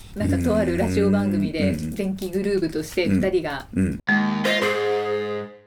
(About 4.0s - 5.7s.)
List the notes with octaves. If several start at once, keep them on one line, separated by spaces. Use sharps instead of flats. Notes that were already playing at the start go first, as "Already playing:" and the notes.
D#2 G#3
F4 C5 D#5
G#2 G#4 C5